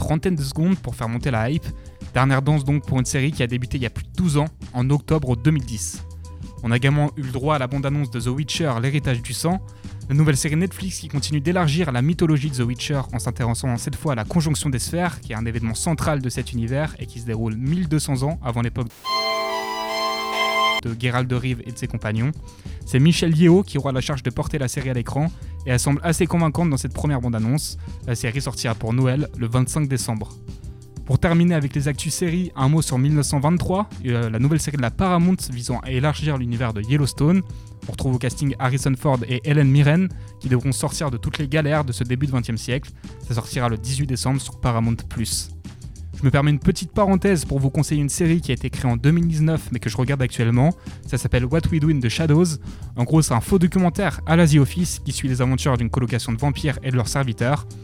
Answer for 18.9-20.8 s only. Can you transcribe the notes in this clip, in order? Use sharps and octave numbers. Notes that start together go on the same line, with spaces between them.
A3 E4 G4 C6
B5
C6
C6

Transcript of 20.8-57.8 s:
de Geralt de Rive et de ses compagnons. C'est Michel Yeo qui aura la charge de porter la série à l'écran et elle semble assez convaincante dans cette première bande-annonce. La série sortira pour Noël le 25 décembre. Pour terminer avec les actus séries, un mot sur 1923, euh, la nouvelle série de la Paramount visant à élargir l'univers de Yellowstone. On retrouve au casting Harrison Ford et Helen Mirren qui devront sortir de toutes les galères de ce début de 20e siècle. Ça sortira le 18 décembre sur Paramount+. Je me permets une petite parenthèse pour vous conseiller une série qui a été créée en 2019 mais que je regarde actuellement. Ça s'appelle What We Do in the Shadows. En gros, c'est un faux documentaire à la Office qui suit les aventures d'une colocation de vampires et de leurs serviteurs.